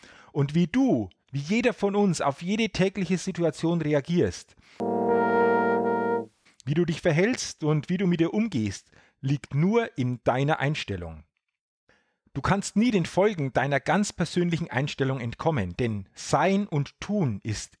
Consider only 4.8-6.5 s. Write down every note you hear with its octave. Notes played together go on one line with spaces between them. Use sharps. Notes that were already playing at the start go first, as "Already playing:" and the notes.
Already playing: A2 G3 A#3
A#4
A#4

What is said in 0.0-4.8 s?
Und wie du, wie jeder von uns auf jede tägliche Situation reagierst,